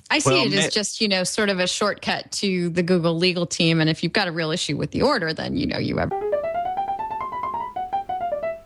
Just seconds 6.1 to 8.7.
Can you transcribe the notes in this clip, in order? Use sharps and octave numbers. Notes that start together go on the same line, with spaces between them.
G4
G#4
D5
E5
F5
F#5
G5
G5
A5
A5
C6
B5
C6
A#5
B5
F#5
G5
F#5
F5
D5
E5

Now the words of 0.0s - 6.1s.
I see well, it as just, you know, sort of a shortcut to the Google legal team. And if you've got a real issue with the order, then, you know, you have